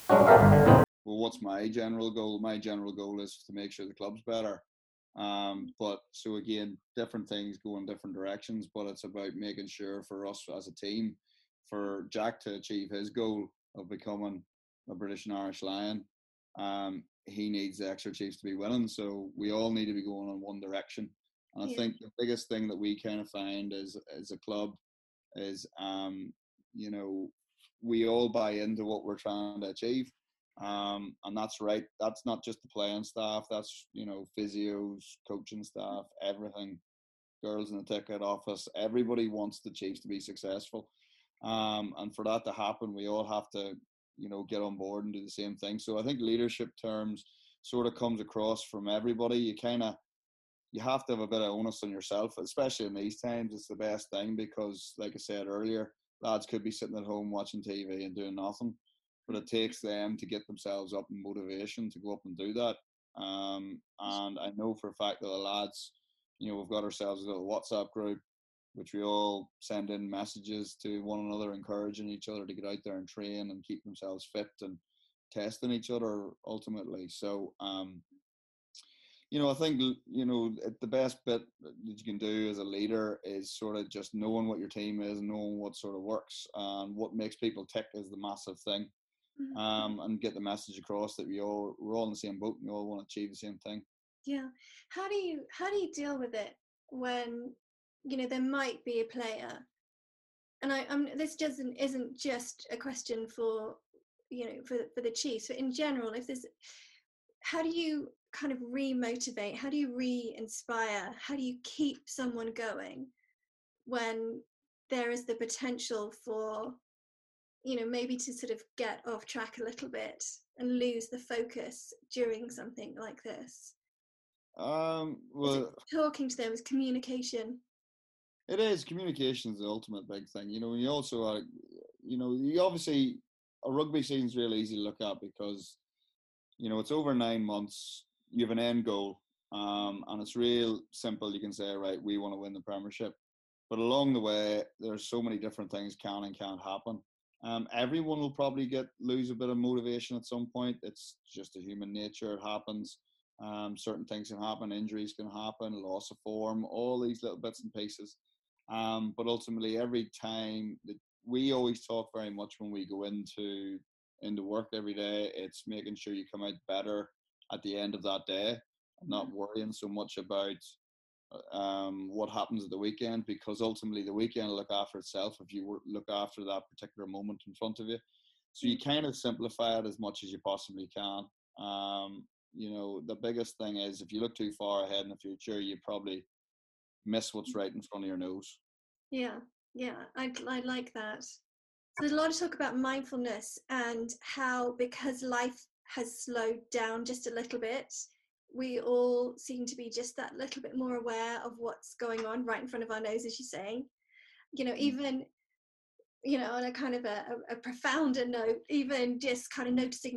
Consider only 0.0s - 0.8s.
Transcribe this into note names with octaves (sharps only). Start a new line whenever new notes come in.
F#3 G#3 C#4 D4 F#4
B3 G4 A4 A#4 E5 F5
G1
D3
E2 A2 C#3 B3 C4 D#4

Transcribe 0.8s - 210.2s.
Well, what's my general goal? My general goal is to make sure the club's better um, but so again, different things go in different directions, but it's about making sure for us as a team, for Jack to achieve his goal of becoming a British and Irish Lion, um, he needs the Exeter Chiefs to be winning. So we all need to be going in one direction. And I think the biggest thing that we kind of find as as a club is, um, you know, we all buy into what we're trying to achieve. Um, and that's right. That's not just the playing staff. That's you know physios, coaching staff, everything. Girls in the ticket office. Everybody wants the Chiefs to be successful, um, and for that to happen, we all have to you know get on board and do the same thing. So I think leadership terms sort of comes across from everybody. You kind of you have to have a bit of onus on yourself, especially in these times. It's the best thing because, like I said earlier, lads could be sitting at home watching TV and doing nothing but it takes them to get themselves up in motivation to go up and do that. Um, and I know for a fact that the lads, you know, we've got ourselves a little WhatsApp group, which we all send in messages to one another, encouraging each other to get out there and train and keep themselves fit and testing each other ultimately. So, um, you know, I think you know the best bit that you can do as a leader is sort of just knowing what your team is, knowing what sort of works, and what makes people tick is the massive thing. Um, and get the message across that we all we're all in the same boat and we all want to achieve the same thing. Yeah. How do you how do you deal with it when you know there might be a player, and I I'm, this doesn't isn't just a question for you know for for the Chiefs, but in general, if there's how do you kind of re-motivate how do you re-inspire how do you keep someone going when there is the potential for you know maybe to sort of get off track a little bit and lose the focus during something like this? Um well talking to them is communication? It is. Communication is the ultimate big thing. You know you also are you know you obviously a rugby season is really easy to look at because you know it's over nine months you have an end goal, um, and it's real simple. You can say, right, we want to win the Premiership, but along the way, there's so many different things can and can't happen. Um, everyone will probably get lose a bit of motivation at some point. It's just a human nature. It happens. Um, certain things can happen. Injuries can happen. Loss of form. All these little bits and pieces. Um, but ultimately, every time that we always talk very much when we go into into work every day, it's making sure you come out better at the end of that day, not mm-hmm. worrying so much about um, what happens at the weekend because ultimately the weekend will look after itself if you look after that particular moment in front of you. So you kind of simplify it as much as you possibly can. Um, you know, the biggest thing is if you look too far ahead in the future, you probably miss what's right in front of your nose. Yeah, yeah, I, I like that. So there's a lot of talk about mindfulness and how because life has slowed down just a little bit, we all seem to be just that little bit more aware of what's going on right in front of our nose, as you say. You know, mm. even you know, on a kind of a, a, profounder note, even just kind of noticing